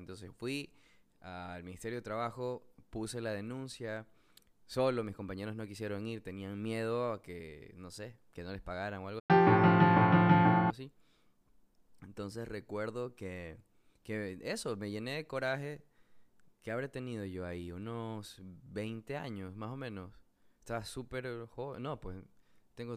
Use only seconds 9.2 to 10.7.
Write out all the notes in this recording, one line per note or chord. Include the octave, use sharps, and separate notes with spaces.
F3 G4
A2
F3
F3
A2
F3
F3
A2